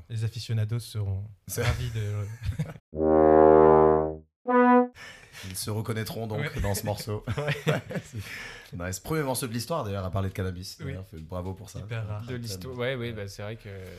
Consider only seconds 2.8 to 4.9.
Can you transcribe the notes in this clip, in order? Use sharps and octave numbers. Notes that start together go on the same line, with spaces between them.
D#2
B3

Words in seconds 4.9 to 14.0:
Ils se reconnaîtront donc Ouais. dans ce morceau. C'est nice. Premier morceau de l'histoire d'ailleurs à parler de cannabis. Oui. Bravo pour ça. Hyper rare. De l'histoire, ouais, ouais, bah, c'est vrai que